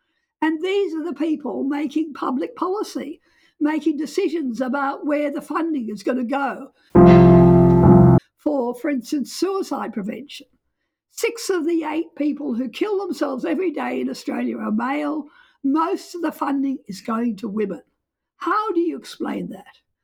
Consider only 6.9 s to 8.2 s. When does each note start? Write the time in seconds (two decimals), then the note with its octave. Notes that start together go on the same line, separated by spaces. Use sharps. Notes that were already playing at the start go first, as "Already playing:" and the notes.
6.95 C2 C3 F3
7.83 C2 C3 F3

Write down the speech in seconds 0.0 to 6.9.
And these are the people making public policy making decisions about where the funding is going to go